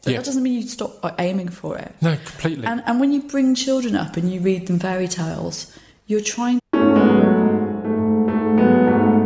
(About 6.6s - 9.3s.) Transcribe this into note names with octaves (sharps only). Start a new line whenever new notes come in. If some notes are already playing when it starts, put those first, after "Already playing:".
A3 C#4
G#2
G#3 B3
F#3
A3
G#2
G#2
A3
G#2
G#2 A3
F#3 G#3 B3
G#2 A3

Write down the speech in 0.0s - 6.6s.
But Yeah. that doesn't mean you stop aiming for it. No, completely. And, and when you bring children up and you read them fairy tales, you're trying